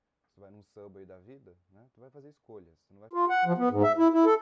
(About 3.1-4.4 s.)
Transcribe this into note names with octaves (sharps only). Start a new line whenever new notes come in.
F4
F#5
F3
B3
G#2
E5
E4
E4
A4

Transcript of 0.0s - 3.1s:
se tu vai num subway da vida, né, tu vai fazer escolhas, tu não vai